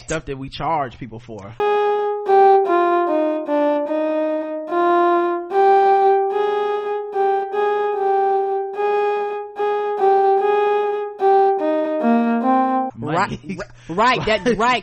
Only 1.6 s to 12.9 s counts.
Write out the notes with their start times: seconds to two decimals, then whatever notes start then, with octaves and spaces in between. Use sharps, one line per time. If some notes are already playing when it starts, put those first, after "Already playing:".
Already playing: G#4
2.27 G4
2.67 F4
3.08 D#4
3.48 D4
3.88 D#4
4.70 F4
5.51 G4
6.32 G#4
7.14 G4
7.54 G#4
7.95 G4
8.76 G#4
9.57 G#4
9.98 G4
10.39 G#4
11.20 G4
11.60 D#4
12.02 A#3
12.42 C4